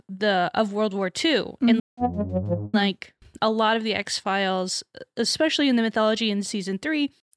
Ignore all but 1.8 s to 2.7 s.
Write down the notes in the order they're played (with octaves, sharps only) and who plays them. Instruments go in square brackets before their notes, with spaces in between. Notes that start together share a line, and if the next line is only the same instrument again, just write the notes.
[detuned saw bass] F2 [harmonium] B3
[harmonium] G#3
[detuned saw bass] F#2
[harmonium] F#3
[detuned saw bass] G#2
[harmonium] F3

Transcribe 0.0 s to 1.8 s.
the of World War II, and Mhm.